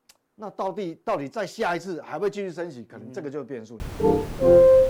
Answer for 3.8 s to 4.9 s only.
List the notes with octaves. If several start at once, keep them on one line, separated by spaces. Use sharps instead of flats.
G2 E3 A#3 A4
F2 C3 F3 C4 C5